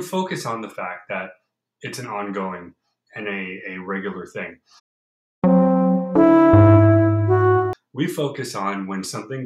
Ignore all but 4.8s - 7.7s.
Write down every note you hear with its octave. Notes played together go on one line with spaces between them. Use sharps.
F#3 C4
D3 E4
G#2
F#4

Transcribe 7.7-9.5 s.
We focus on when something